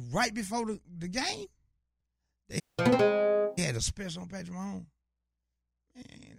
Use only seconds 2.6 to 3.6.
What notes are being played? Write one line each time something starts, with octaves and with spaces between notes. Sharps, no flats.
F3
B3
C4
G#3